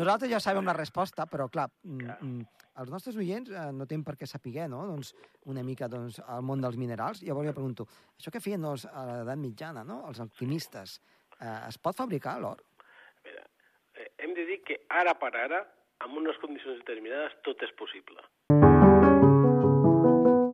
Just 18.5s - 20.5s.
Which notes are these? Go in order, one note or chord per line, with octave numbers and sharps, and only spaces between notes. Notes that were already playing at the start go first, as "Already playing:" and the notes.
Already playing: D3
E2
G3
C#4
C#3
B3
C#3
E3
B3
B3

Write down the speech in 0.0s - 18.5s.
Nosaltres ja sabem la resposta, però clar, mm, Clar. Els nostres oients eh, no tenen per què saber no? doncs, una mica doncs, el món dels minerals. Llavors jo pregunto, això que feien doncs, a l'edat mitjana, no? els alquimistes, eh, es pot fabricar l'or? Eh, hem de dir que ara per ara, amb unes condicions determinades, tot és possible.